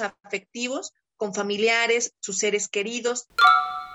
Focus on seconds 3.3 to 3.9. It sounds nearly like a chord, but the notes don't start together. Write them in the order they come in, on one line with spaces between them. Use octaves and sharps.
F6 D6 F#5 E6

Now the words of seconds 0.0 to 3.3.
afectivos con familiares, sus seres queridos.